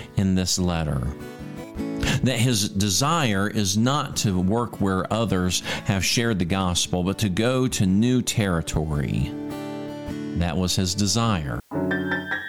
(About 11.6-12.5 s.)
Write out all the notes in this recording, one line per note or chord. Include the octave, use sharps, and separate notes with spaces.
F#2 D3 F#3
G6 A6
G6 A6
G#6 A#6